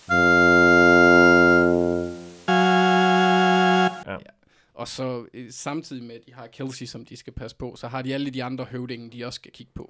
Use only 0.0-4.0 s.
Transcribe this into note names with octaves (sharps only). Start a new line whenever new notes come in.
F2 F5
F#3 F5 G#5